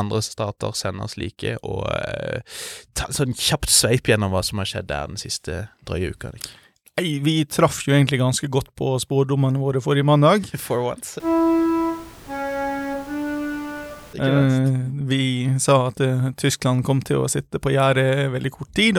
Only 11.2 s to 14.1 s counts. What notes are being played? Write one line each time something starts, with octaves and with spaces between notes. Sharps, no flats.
E4
C#4
D4